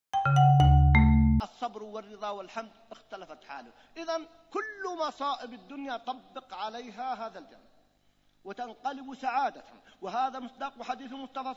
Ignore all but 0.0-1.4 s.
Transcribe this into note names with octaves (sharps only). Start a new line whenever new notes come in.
G5
C#3
F#5
D2 F#5
A3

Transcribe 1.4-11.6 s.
الصبر والرضا والحمد اختلفت حاله. إذا كل مصائب الدنيا طبق عليها هذا الجانب وتنقلب سعادة. وهذا مصداق حديث المصطفى